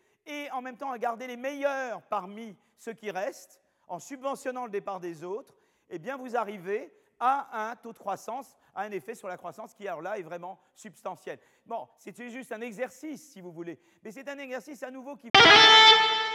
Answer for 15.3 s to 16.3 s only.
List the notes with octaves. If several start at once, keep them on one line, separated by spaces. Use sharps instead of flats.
G4
A#4
E4
G#4
A4